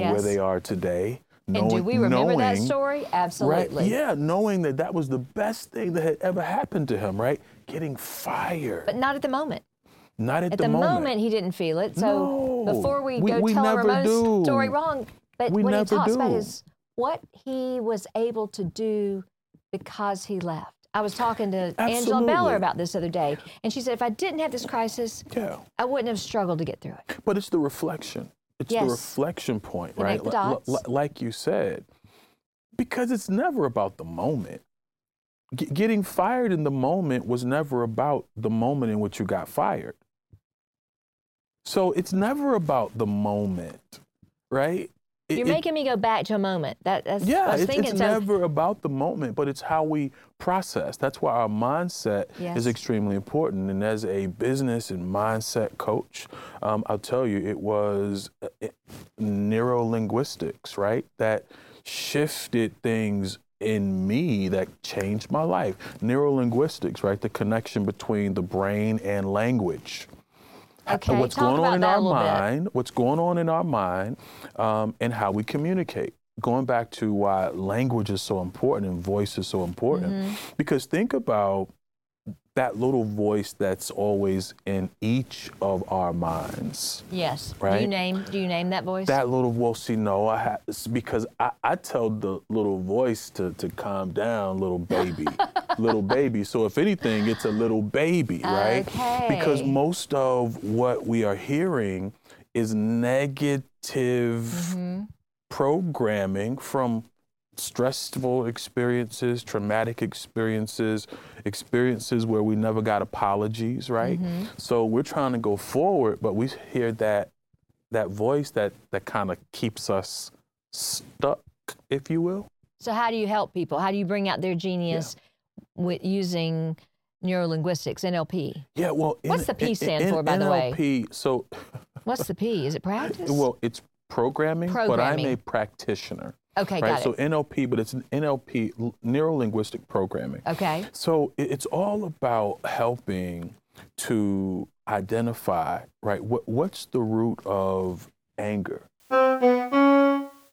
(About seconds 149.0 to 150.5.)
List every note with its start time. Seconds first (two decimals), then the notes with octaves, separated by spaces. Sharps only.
149.11 C4
149.42 B3
149.73 C#4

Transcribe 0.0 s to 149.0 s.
where they are today. and do we remember that story? Absolutely. Right. Yeah, knowing that that was the best thing that had ever happened to him, right? Getting fired. But not at the moment. Not at, At the, moment. he didn't feel it. So No. before we, We- go we tell Ramon's do. story wrong, but We what he talks about do. What he was able to do because he left. I was talking to Angela Absolutely. Beller about this the other day, and she said if I didn't have this crisis, Yeah. I wouldn't have struggled to get through it. But it's the reflection. It's Yes. the reflection point, right? li- dots. like you said, because it's never about the moment. G- getting fired in the moment was never about the moment in which you got fired. So it's never about the moment, right? It- You're it- making me go back to a moment. That, that's what I Yeah, was it's, thinking. it's so never about the moment, but it's how we process. That's why our mindset Yes. is extremely important. And as a business and mindset coach, um, I'll tell you, it was uh, it, neurolinguistics, right? That shifted things in me that changed my life. Neurolinguistics, right? The connection between the brain and language okay, what's talk going about on in our little bit. mind, what's going on in our mind, um, and how we communicate. Going back to why language is so important and voice is so important, Mm-hmm. because think about that little voice that's always in each of our minds. Yes. Do you Right? name? Do you name that voice? That little voice, see, no, I have because I, I tell the little voice to, to calm down, little baby, little baby. So if anything, it's a little baby, right? Okay. Because most of what we are hearing is negative Mm-hmm. programming from stressful experiences, traumatic experiences, experiences where we never got apologies, right? Mm-hmm. So we're trying to go forward, but we hear that that voice that that kind of keeps us stuck, if you will. So how do you help people? How do you bring out their genius with using neurolinguistics, NLP? Yeah, well, What's the P stand for, by the way? NLP, so What's the P? Is it practice? well, it's programming, but I'm a practitioner. okay, right? got So it. NLP, but it's an NLP, neuro linguistic programming. Okay. So it's all about helping to identify, right? What, what's the root of anger,